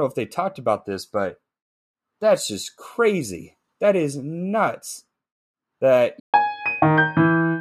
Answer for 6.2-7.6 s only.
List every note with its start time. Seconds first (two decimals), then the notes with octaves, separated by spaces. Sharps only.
6.34 G#5
6.66 D#7
6.82 D#3
6.98 G6
7.17 E3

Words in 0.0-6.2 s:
if they talked about this, but that's just crazy. That is nuts. That